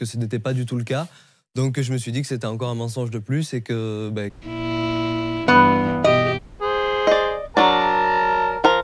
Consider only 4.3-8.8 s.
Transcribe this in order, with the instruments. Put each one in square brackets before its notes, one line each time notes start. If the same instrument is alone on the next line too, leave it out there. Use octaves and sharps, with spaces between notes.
[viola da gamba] A#2 E4
[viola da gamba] G2 E3 [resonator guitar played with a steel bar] B3
[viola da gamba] B2 G4 [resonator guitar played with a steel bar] D#5
[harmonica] G#4 C5
[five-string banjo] D5 D#5
[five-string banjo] F#3 D4 D5 [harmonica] A#4 A5 A#5
[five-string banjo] F3 A#4 A#5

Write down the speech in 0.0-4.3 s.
ce n'était pas du tout le cas. Donc je me suis dit que c'était encore un mensonge de plus et que, ben,